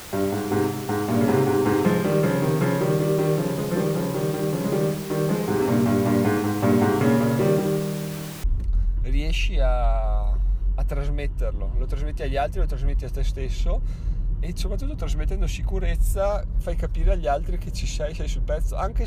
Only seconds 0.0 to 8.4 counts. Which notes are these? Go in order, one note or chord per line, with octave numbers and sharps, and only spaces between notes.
G2
G#2
G#2 C3
G#2
G2 A#2
C#3
G#2 C3
G#2 C3
G#2 C3
F3 G#3
D#3 G3
C#3 F3
C3 D#3
C#3 F3
D#3 G3
D#3 G3
D#3 G3
C#3 F3
F3 G#3
F3
D#3 G3
C#3 F3
D#3 G3
D#3 G3
C#3 F3
G#3
D#3 G3
D#3 G3
F3 G#3
G#2 C3
C3
G2 A#2
G2 A#2
G2 A#2
G#2
G#2
G2 A#2
G#2 C3
A#2 C#3
A#2 C#3
D#3 G3
D#3 G3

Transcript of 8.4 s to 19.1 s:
riesci a, a trasmetterlo, lo trasmetti agli altri, lo trasmetti a te stesso e soprattutto trasmettendo sicurezza fai capire agli altri che ci sei, sei sul pezzo, anche